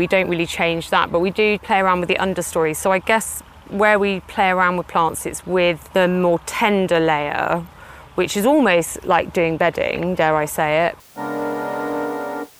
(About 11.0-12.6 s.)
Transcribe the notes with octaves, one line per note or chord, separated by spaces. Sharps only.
C#3 G#3 B3 D4 A#4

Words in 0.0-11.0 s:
We don't really change that, but we do play around with the understory. So I guess where we play around with plants, it's with the more tender layer, which is almost like doing bedding, dare I say it.